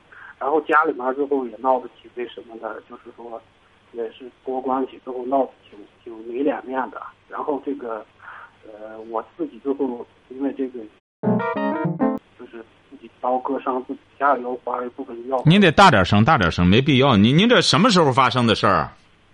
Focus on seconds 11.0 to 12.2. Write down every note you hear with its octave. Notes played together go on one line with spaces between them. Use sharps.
B2 F#3 G#3 A3
A#4 B4 E5 B5 D6
G#3 C#4 D#5 A#5
D#4 E4 A#4
D#3 F3
A3 C4 D4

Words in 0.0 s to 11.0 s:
然后家里面最后也闹得挺那什么的，就是说也是多关系，最后闹得挺挺没脸面的。然后这个呃我自己最后因为这个